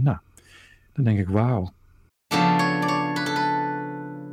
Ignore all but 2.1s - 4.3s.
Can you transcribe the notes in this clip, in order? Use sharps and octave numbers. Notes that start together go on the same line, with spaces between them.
C#3 F3 B3 D4 A4
C#5
D5
C#5
B4
A4
B4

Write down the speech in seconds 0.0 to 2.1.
Nou, dan denk ik, wauw.